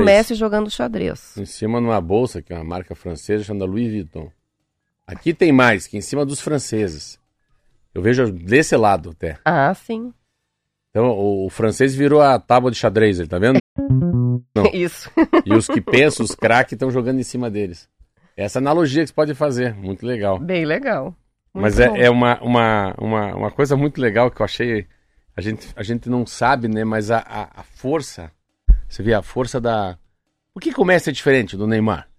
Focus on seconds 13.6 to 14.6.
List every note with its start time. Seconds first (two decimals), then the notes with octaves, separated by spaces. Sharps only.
13.78 C#4
13.90 C3
14.01 F3
14.13 B2